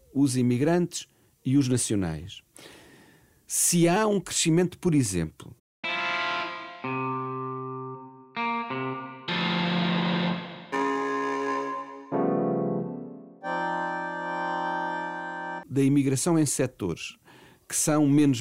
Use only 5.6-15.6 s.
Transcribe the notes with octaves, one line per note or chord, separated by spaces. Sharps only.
F3 E4 F4
C3
A#3
C3
D2 F3
C#3 C6
C#3 F3 G3 A3 B3
F3 C4 D#4 D5 G5